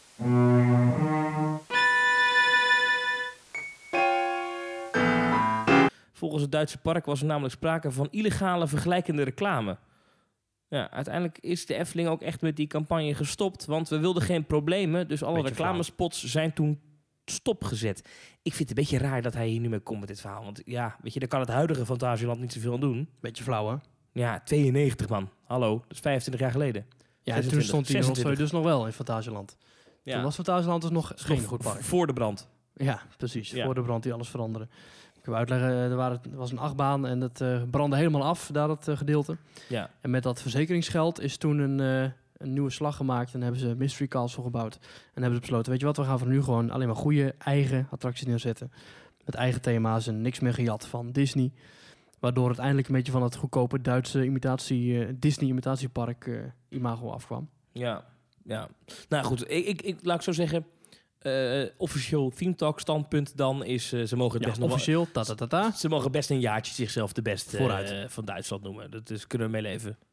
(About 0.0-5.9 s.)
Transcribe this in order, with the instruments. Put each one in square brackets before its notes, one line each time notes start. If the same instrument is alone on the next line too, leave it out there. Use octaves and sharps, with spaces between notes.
[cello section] B2
D#3
[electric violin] B4 A6
[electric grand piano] C#7
F4 C#5 G5 D#7
A#1 E3 B3 A4 G6
A2 B5
C2 C#3 E3 F4 G4 E7